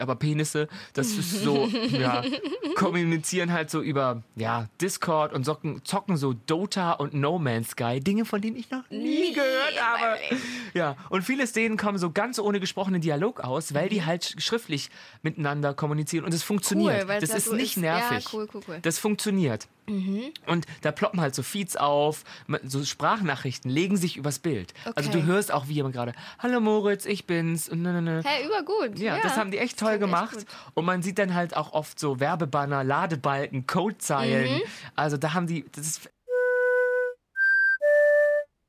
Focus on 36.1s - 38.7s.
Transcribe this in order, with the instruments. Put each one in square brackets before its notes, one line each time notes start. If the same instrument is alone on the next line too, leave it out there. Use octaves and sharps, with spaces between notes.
[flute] B4
G6
D5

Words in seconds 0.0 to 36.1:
aber Penisse. Das ist so, ja, kommunizieren halt so über, ja, Discord und zocken, zocken so Dota und No Man's Sky. Dinge, von denen ich noch nie gehört habe. Ja, und viele Szenen kommen so ganz ohne gesprochenen Dialog aus, weil die halt sch- schriftlich miteinander kommunizieren und es funktioniert. Cool, das ja ist nicht ist. Ja, nervig. cool, cool, cool. Das funktioniert. Und da ploppen halt so Feeds auf, so Sprachnachrichten legen sich übers Bild. Also Okay. du hörst auch, wie jemand gerade, hallo Moritz, ich bin's. Und ne, ne, ne. Hä, übergut. Ja, das haben die echt toll echt gemacht. gut. Und man sieht dann halt auch oft so Werbebanner, Ladebalken, Codezeilen. Mhm. Also da haben die, das ist,